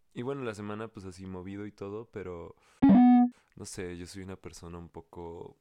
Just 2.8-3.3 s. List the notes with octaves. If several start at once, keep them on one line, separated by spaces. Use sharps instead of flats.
C#4
G3
B3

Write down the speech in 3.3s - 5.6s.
no sé, yo soy una persona un poco